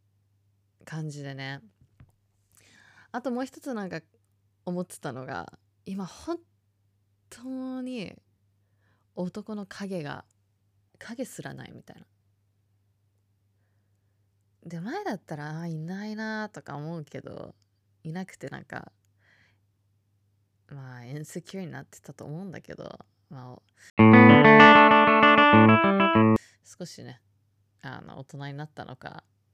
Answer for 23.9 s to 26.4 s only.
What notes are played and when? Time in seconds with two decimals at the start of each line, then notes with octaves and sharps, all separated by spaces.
23.99 A2
24.13 B3
24.29 D3
24.45 A3
24.60 D4
24.75 A3
24.91 D4
25.07 A3
25.23 D4
25.38 D4
25.53 A2
25.69 E4
25.84 G3
26.00 E4
26.15 A2